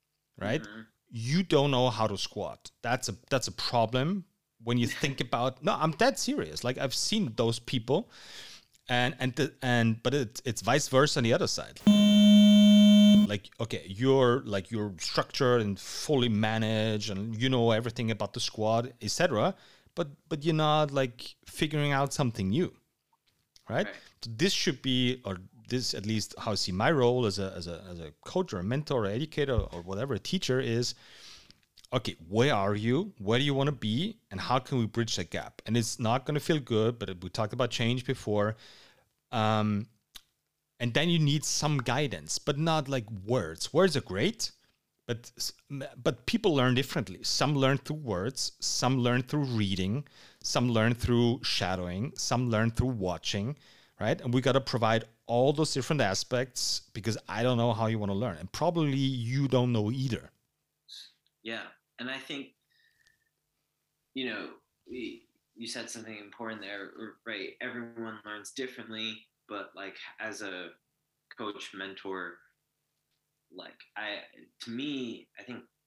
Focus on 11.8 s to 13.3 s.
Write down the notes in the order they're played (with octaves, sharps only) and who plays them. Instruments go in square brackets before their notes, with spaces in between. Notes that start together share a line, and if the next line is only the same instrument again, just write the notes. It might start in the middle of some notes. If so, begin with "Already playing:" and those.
[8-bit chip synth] G#3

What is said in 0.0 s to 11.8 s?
right? Mm-hmm. you don't know how to squat. That's a that's a problem when you think about no i'm dead serious. Like i've seen those people and and the, and but it, it's vice versa on the other side.